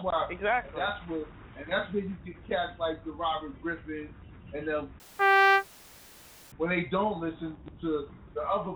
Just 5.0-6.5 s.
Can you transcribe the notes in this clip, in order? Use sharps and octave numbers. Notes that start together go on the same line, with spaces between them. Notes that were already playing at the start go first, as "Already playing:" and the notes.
G4